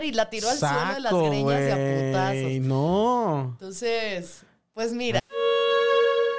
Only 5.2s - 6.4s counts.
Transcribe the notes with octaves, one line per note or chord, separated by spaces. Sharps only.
A#4 C#5